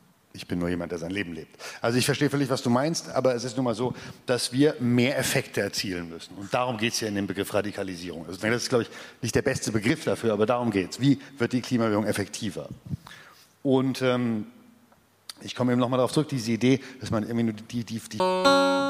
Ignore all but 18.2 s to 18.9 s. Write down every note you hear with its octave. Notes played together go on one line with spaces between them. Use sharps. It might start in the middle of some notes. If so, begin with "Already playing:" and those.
Already playing: F#3
C#4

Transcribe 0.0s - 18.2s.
ich bin nur jemand, der sein Leben lebt. Also ich verstehe völlig, was du meinst, aber es ist nun mal so, dass wir mehr Effekte erzielen müssen. Und darum geht es ja in dem Begriff Radikalisierung. Also das ist, glaube ich, nicht der beste Begriff dafür, aber darum geht es. Wie wird die Klimabewegung effektiver? Und ähm, ich komme eben nochmal darauf zurück, diese Idee, dass man irgendwie nur die, die, die